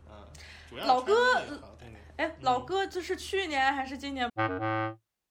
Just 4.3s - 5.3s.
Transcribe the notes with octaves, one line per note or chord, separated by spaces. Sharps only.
A2
F#2
A2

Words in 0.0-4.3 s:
嗯，主要老哥。哎，老哥，这是去年还是今年？